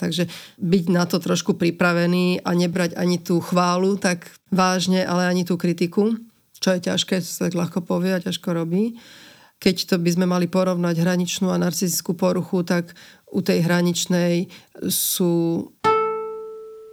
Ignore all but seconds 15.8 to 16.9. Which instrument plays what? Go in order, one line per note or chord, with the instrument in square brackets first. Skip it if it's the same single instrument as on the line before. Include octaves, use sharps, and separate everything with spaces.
[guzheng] A4